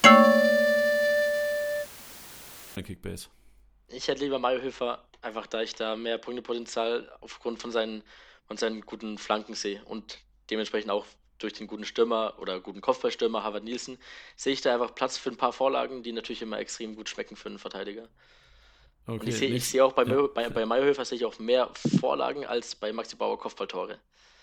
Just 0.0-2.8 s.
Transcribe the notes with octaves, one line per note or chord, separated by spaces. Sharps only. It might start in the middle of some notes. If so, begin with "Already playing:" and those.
A3 A#3 C#5 D5 E6 C7 F#7